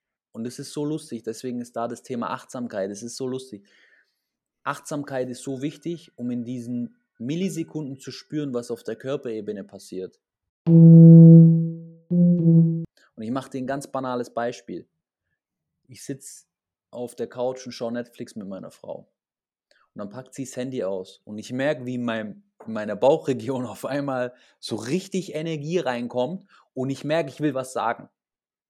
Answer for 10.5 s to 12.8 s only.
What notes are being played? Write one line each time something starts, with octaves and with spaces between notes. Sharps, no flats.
E3
F3
E3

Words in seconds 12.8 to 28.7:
Und ich mache dir ein ganz banales Beispiel. Ich sitze auf der Couch und schaue Netflix mit meiner Frau. Und dann packt sie das Handy aus. Und ich merke, wie in, meinem, in meiner Bauchregion auf einmal so richtig Energie reinkommt. Und ich merke, ich will was sagen.